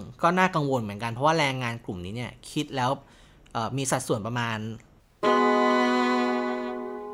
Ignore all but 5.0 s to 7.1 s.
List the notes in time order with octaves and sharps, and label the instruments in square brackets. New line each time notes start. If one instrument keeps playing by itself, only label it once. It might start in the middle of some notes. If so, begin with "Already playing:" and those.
[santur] G#3 [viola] B3 [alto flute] F#4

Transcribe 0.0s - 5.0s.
ก็น่ากังวลเหมือนกันเพราะว่าแรงงานกลุ่มนี้เนี่ยคิดแล้วมีสัดส่วนประมาณ